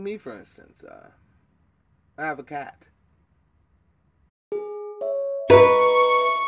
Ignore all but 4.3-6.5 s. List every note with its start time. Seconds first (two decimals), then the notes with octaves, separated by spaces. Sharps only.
4.52 G#4
5.01 C#5 E5
5.50 B4 D#5 E5 A#5 C#6